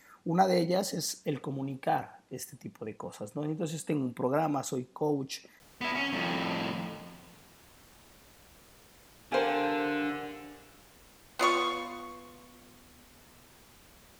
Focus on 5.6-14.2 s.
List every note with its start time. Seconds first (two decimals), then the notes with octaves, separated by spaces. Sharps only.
5.81 B3 E4
5.95 C#4
6.13 F2 A2
9.32 D3 G4 A#4 C5 F5 G#5
11.39 B3 F4 D5 C#6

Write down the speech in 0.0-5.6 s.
Una de ellas es el comunicar este tipo de cosas. ¿no? Entonces tengo un programa, soy coach